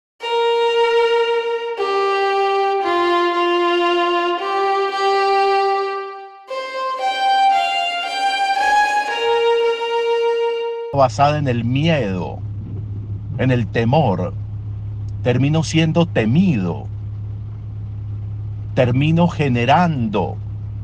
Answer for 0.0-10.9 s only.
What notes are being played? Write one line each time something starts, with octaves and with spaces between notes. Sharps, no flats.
A#4
G4
F4
F4
G4
G4
C5
G5
F5
G5
G#5
A#4
A#4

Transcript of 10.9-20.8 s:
basada en el miedo, en el temor, termino siendo temido, termino generando